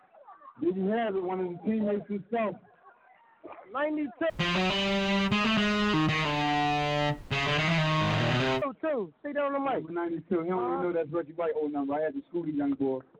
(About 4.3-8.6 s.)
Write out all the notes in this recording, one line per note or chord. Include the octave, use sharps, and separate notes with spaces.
F3
F#3
G3
G#3
A3
G#3
D#3
D#3
D3
C#3
D3
D#3
E3
D#3
G#2
A2
A#2
B2
C3